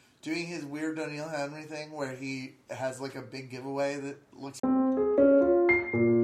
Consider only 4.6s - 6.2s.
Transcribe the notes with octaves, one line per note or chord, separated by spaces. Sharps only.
C4
G#4
C#4
F4
C7
A#2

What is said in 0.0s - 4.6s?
doing his weird Doneil Henry thing where he has like a big giveaway that looks